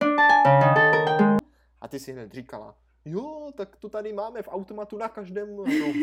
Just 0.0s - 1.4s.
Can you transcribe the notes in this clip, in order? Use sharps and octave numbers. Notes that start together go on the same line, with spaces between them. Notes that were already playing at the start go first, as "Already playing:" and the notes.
D4
A5
G#5
C#3
D#3
A4
A#4
G5
G#3